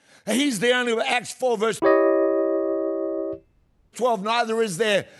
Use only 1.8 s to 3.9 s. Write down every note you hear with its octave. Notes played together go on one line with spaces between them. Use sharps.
E4 G4 C#5 D#5